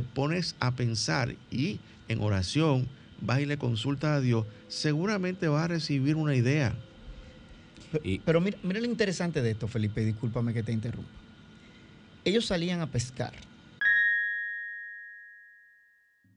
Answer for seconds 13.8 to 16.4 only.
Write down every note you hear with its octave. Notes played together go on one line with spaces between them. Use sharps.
G#6 A#6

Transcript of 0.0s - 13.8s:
pones a pensar y en oración, vas y le consultas a Dios, seguramente vas a recibir una idea. Pero, mira, mira, lo interesante de esto, Felipe, discúlpame que te interrumpa. Ellos salían a pescar,